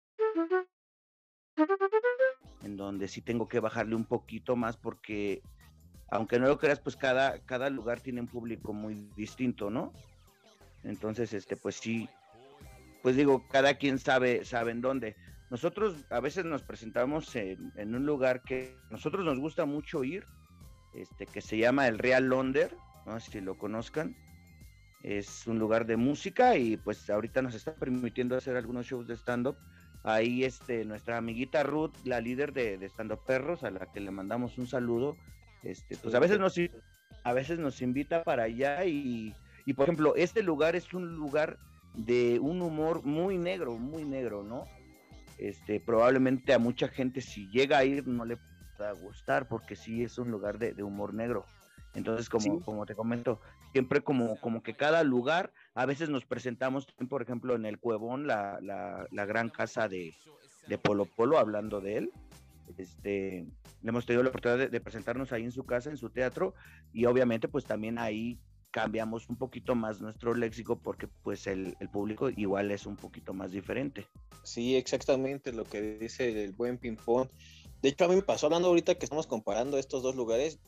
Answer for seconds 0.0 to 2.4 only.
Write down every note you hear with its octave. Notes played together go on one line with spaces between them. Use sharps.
A4
E4
F#4
D#4
G4
G4
A4
B4
C5